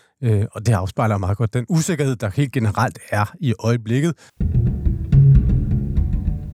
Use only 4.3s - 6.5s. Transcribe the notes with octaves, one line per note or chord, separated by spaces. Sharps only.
E2
A#2
D2
E4
C#3
A#1
E1
C#2
E2
D3
D3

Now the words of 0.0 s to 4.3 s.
øh, og det afspejler meget godt den usikkerhed, der helt generelt er i øjeblikket.